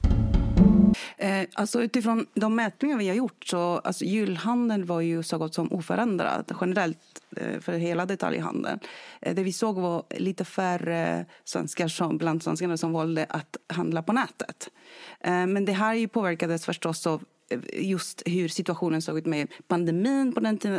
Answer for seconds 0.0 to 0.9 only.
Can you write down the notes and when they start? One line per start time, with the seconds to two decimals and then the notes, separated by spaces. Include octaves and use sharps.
0.04 C4
0.10 A2 C#4
0.34 C#4
0.57 F3 G3
0.60 A3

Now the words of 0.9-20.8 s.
eh, alltså utifrån de mätningar vi har gjort så alltså julhandeln var ju så gott som oförändrad generellt eh, för hela detaljhandeln. Eh, det vi såg var lite färre svenskar som, bland svenskarna som valde att handla på nätet. Eh, men det här påverkades förstås av just hur situationen såg ut med pandemin på den tiden.